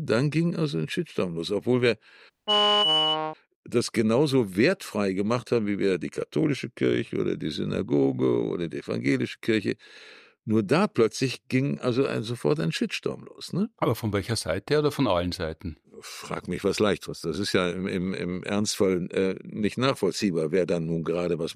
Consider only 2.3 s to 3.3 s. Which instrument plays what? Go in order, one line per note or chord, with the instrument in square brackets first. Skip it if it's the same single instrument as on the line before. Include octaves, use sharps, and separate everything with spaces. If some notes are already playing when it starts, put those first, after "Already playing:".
[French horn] G#3 [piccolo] F#7
[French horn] D#3